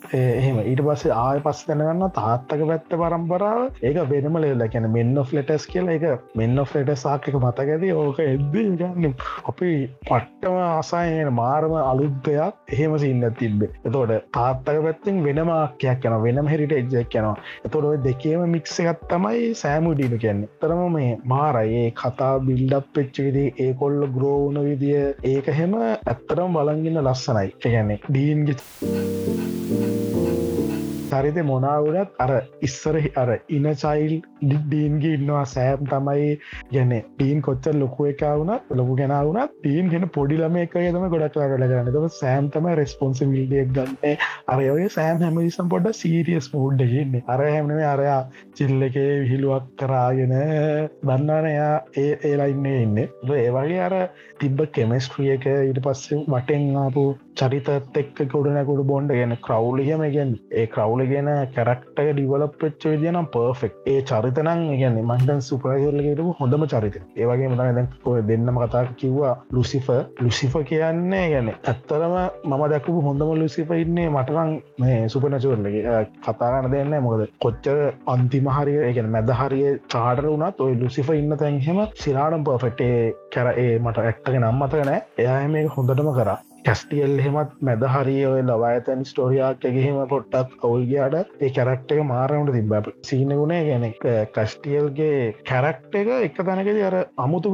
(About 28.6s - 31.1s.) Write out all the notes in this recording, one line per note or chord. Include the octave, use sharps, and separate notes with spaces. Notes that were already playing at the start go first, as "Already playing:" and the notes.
G2 E3 A#3 D4
C3 F3 A3
A2 G3 A#3 D4
F2 E3 A#3 F4 C5
D3 A3 E4